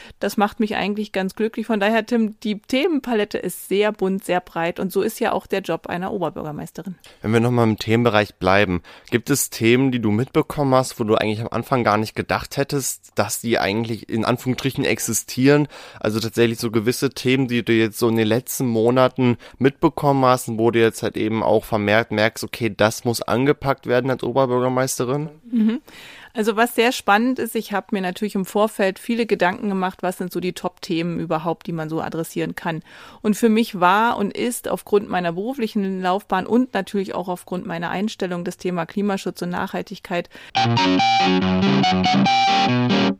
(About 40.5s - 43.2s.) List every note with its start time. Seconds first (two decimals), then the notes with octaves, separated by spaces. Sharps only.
40.57 A#2 G5
40.77 F#3 C#4 A#5
40.99 A#2 G5
41.20 F#3 C#4
41.42 F#2
41.62 C#3 G3
41.83 F#2 F#5
42.05 C#3 G3 F#5
42.25 B2 G5
42.47 G3 A#3 C#4
42.68 B2
42.90 G3 A#3 C#4